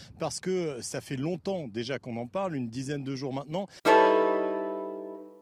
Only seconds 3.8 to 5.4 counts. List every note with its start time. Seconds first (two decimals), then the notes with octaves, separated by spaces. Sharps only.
3.85 G3 D#4 E4 A4 B4 C#5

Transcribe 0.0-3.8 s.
parce que ça fait longtemps déjà qu'on en parle, une dizaine de jours maintenant.